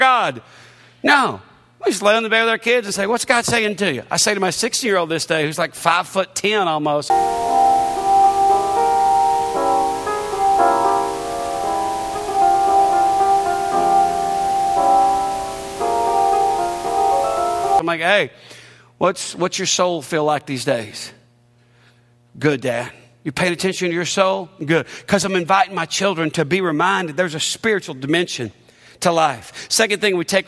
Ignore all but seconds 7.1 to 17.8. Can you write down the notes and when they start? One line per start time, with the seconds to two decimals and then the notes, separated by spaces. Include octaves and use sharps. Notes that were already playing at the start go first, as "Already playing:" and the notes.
Already playing: F3 C4 F4 G4 A#4
7.45 G#3 C4 E4
7.97 G4
8.24 G4
8.49 G#3 E4 G4
8.76 A#4
9.54 G3 C#4 E4
10.06 G#4
10.32 G4
10.58 A#3 C#4 E4 F4
10.84 G4
11.63 G#3 E4
12.15 G#4
12.28 G4
12.42 F4
12.54 G4
12.67 G#3 E4 G4
12.93 F4
13.20 G4
13.46 F4
13.72 F3 G#3 C4 G4
14.76 G3 C#4 E4
15.80 A#3 F4 G#4
16.07 G4
16.32 G#4
16.58 F4
16.84 A#3 E4 G4
16.97 G#4
17.11 C#5
17.24 E5
17.37 F4
17.63 G4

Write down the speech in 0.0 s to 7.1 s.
God. No. We just lay on the bed with our kids and say, What's God saying to you? I say to my 16 year old this day, who's like five foot 10 almost,